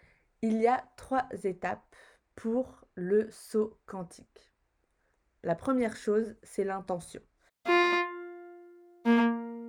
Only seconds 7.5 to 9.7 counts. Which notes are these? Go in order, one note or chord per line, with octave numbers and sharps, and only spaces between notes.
F4
A#3